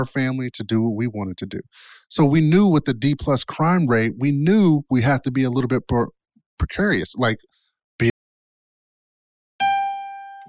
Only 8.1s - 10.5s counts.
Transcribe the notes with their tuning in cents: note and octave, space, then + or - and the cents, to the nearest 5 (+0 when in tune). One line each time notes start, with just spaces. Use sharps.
G5 +15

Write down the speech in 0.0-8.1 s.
family, to do what we wanted to do. So we knew with the D plus crime rate, we knew we had to be a little bit more precarious, like be